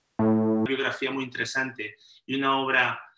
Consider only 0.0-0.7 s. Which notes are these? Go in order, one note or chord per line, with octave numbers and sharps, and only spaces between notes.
A2